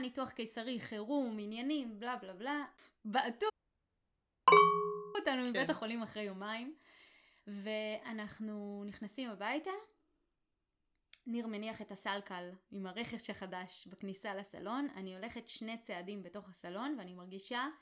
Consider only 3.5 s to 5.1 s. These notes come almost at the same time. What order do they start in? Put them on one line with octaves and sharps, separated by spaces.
C6 G#4 C#6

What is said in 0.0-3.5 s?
ניתוח קיסרי, חירום, עניינים, בלה בלה בלה. בעטו